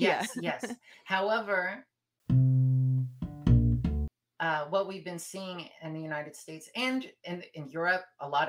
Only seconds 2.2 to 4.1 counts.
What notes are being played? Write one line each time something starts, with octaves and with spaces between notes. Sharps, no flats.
C3
D3
A#1
D2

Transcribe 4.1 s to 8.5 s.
uh, what we've been seeing in the United States and in, in Europe, a lot